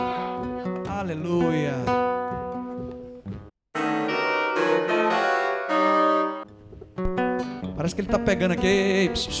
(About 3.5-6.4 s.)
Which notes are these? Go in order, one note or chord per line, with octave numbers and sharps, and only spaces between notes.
D3 D#3 A3 B3 C#4
D#4 F#4 G4 A#4 B4 C#5
D#3 F3 F#3 C#4 B4
F3 A3 D#5
F#4 G4 B4 C#5 E5 F5
G3 D#4 C#5